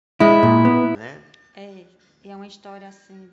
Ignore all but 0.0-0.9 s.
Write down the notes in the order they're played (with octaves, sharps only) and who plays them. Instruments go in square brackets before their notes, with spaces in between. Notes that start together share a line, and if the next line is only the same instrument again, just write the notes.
[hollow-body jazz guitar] G#3 E4
A#2
B3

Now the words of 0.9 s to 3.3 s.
né? É, e é uma história assim